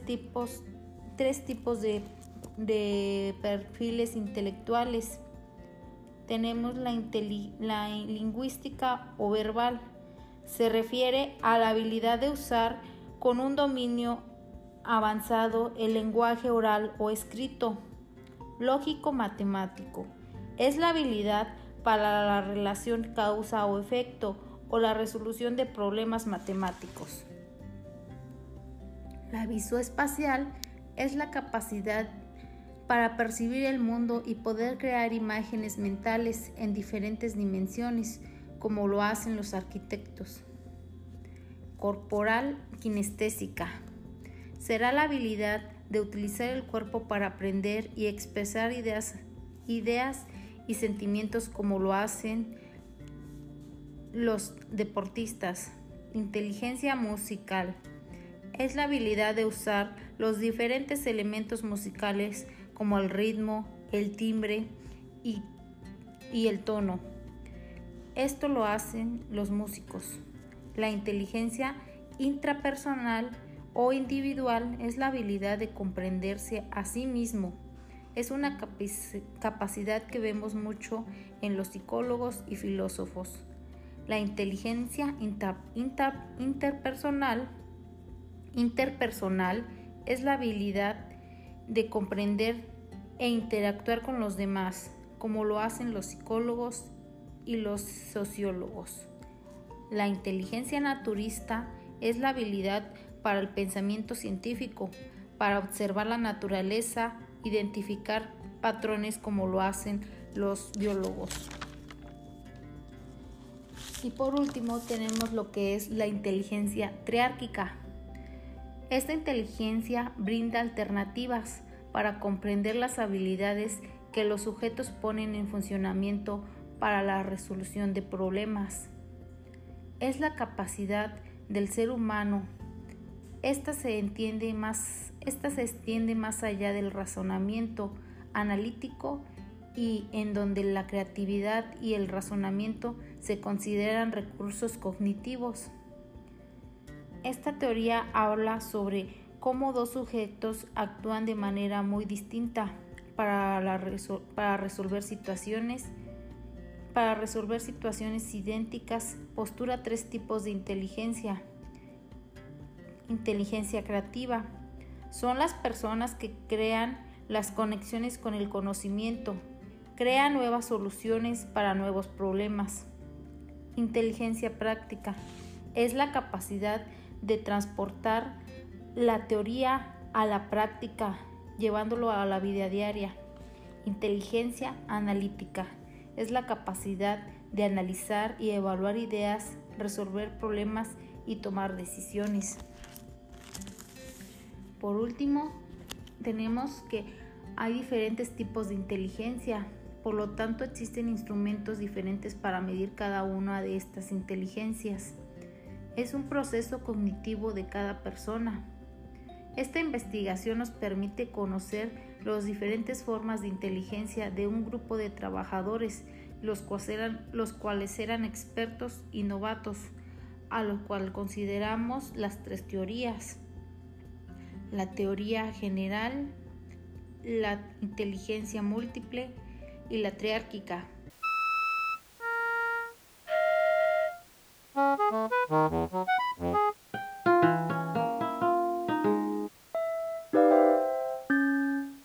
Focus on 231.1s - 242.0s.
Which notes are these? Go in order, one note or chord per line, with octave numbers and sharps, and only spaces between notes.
E6
A#4
D#5 F5
C#4
G#4
A3
B4
D#3
E2
F#3
F#5
B5
F2
G#4
G5
F4
E3
C#4
A#3
E4
F4
D#4
G#3
E5
D#4 G4 B4 D5 F5
C5 E5 G5
C#4 G6 A6